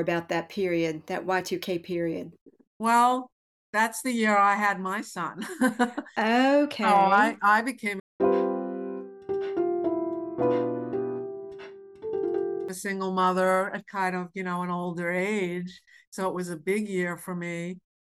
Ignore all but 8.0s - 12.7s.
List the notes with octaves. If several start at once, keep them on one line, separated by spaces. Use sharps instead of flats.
G3 C4 F4 G4 B4
G4
F4
E4
B2 B3 D4 E4 F4 B4
G4
A4
G4
F4
G4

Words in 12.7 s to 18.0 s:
a single mother at kind of, you know, an older age. So it was a big year for me.